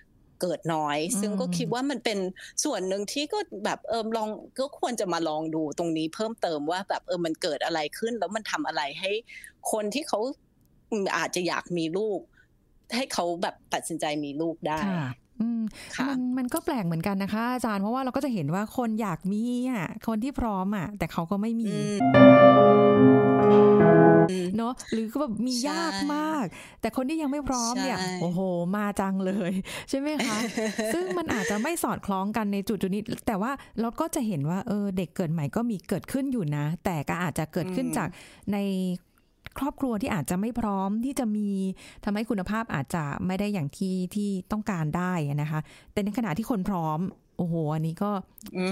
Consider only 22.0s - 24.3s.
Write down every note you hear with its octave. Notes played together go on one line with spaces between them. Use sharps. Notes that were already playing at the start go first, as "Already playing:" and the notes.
Already playing: C3 F5
C3 D5
G#3
C3
G#3
E3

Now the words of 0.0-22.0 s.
เกิดน้อย ซึ่งก็คิดว่ามันเป็นส่วนหนึ่งที่ก็แบบเออลองก็ควรจะมาลองดูตรงนี้เพิ่มเติมว่าแบบเออมันเกิดอะไรขึ้น แล้วมันทำอะไรให้คนที่เขาอาจจะอยากมีลูกให้เขาแบบตัดสินใจมีลูกได้มันมันก็แปลกเหมือนกันนะคะ อาจารย์เพราะว่าเราก็จะเห็นว่าคนอยากมีอะคนที่พร้อมอะ แต่เขาก็ไม่มี